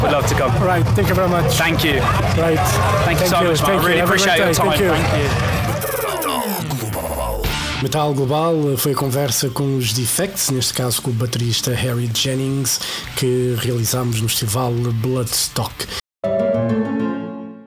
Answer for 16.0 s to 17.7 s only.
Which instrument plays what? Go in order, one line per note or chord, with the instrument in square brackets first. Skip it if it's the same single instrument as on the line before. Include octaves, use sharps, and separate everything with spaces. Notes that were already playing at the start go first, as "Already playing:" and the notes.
[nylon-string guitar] G3 [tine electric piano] C#5 E5
[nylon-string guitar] A#3
A#2
A3
C#4
F3